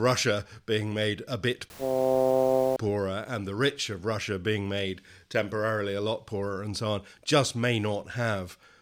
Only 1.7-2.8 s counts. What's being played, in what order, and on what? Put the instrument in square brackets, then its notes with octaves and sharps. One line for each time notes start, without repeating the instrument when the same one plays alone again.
[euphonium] C3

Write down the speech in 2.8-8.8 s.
poorer and the rich of Russia being made temporarily a lot poorer and so on just may not have